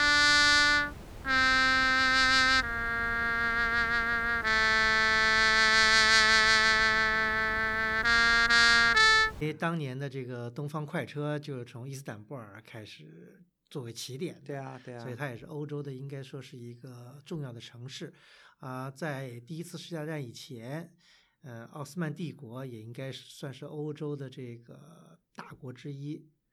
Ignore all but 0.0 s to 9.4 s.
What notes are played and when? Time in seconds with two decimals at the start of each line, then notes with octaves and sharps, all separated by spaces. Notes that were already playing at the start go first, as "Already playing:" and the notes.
Already playing: D4
1.27 C4
2.63 A#3
4.43 A3
8.04 A#3
8.49 A#3
8.95 A4